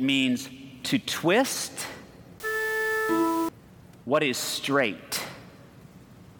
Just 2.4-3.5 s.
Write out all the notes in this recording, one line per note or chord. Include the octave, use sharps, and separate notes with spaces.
A4
E4